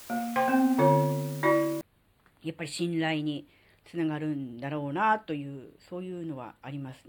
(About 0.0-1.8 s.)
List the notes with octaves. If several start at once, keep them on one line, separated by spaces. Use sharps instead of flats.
A#3
C5 G5 C6
B3 C4
D3 F4 C#5
E4 F#4 D5